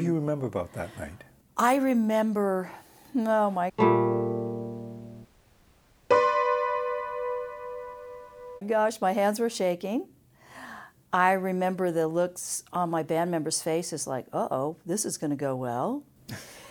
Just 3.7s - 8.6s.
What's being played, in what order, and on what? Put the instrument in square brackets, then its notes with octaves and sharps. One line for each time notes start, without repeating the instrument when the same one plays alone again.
[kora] A#2 G3 A3
[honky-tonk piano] B4 D5 C6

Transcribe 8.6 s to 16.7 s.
gosh, my hands were shaking. I remember the looks on my band members' faces like, uh oh, this is going to go well.